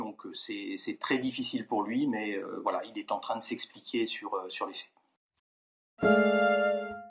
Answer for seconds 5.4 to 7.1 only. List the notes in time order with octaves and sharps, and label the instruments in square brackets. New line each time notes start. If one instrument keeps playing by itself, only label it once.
[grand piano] G#3 A3 [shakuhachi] D5 [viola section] F5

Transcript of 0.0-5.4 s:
Donc c'est très difficile pour lui, mais voilà, il est en train de s'expliquer sur, les faits.